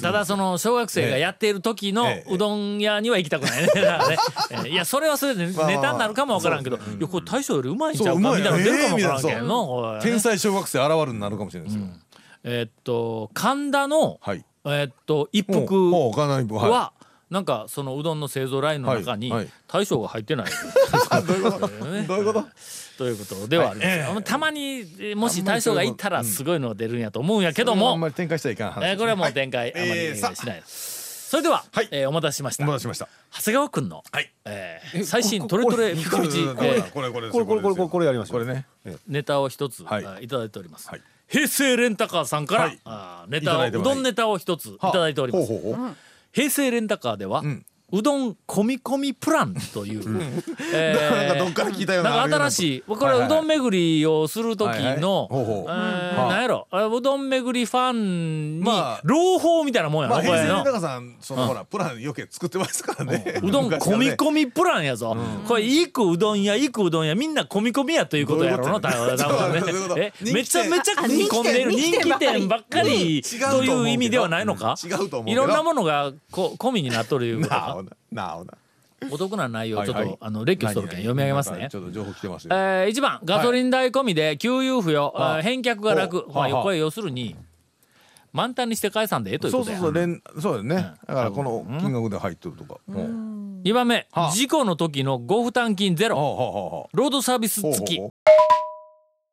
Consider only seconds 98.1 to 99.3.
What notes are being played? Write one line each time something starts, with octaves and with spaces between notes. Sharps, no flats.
D#5
B5
B5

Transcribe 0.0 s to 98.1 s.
ただその小学生がやっている時のええ。うどん屋には行きたくないね。ね。ええ。いやそれはそれでネタになるかもわからんけど。いやこれ大将よりうまいんちゃうかみたいなの出るかもわからんけんのこれ。ね天才小学生現るになるかもしれないですよ、えーっと神田の、はい。えーっと一服はは、なんかそのうどんの製造ラインの中にはい。はい。大将が入ってない、い、どういうこと？どういうこと？ということではあります、はい。ええ。たまにえもし大将がいたらすごいのが出るんやと思うんやけども、あんまり展開しちゃいかん話えーこれはもう展開あまりしないそれでは、はい。えーお待たせしました。お待たせしました。長谷川君の、はい。えー最新トレトレ福道、えーこれこれこれこれこれこれこれやりましょう。これね。ネタを一つ、はい。あいただいております、はい。平成レンタカーさんから、はい。あーネタをうどんネタを一ついただいております、ほうほうほう。平成レンタカーでは、んうどん込み込みプランという、えーなんかどっから聞いたようななんか新しいこれはうどん巡りをする時の、はいはい。ほうほう。えーなんやろ。あうどん巡りファンにまあ朗報みたいなもんやろ、まあの。レンタカーさんそのほらプラン余計作ってますからね。うどん込みみ込みプランやぞ、これいくうどん屋いくうどん屋みんな込み込みやということやろなえめちゃめちゃ混んでるあ人気店ばっかりという意味ではないのか？違うと思ういろんなものがこ込みになっとるいうことかなあな。お得な内容をちょっと、はいはい。あの列挙しとるけん読み上げますね。ち。ょっと情報来てますよ。えー、1番ガソリン代込みで給油不要、はいえー返却が楽、まあ、これ要するに 満タンにして返さんでええというそうことや。そうそう連そうだよね。だからこの金額で入ってるとか。うん。2番目、はあ。事故の時のご負担金ゼロ、ロードサービス付き。